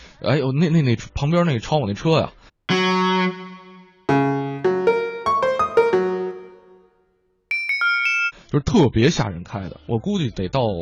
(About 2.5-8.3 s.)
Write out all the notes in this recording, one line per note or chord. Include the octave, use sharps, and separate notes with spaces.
F#3
C#3
F#3
A#4
C#6
C5
D#6
A#4
F#3
D7
C#7
F6
E7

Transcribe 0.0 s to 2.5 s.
哎呦，那那那旁边那个超我那车呀，